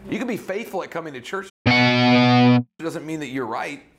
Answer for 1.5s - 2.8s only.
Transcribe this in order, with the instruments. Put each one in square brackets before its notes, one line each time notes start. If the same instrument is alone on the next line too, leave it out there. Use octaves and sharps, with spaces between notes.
[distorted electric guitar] B2 F#5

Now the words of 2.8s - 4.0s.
It doesn't mean that you're right.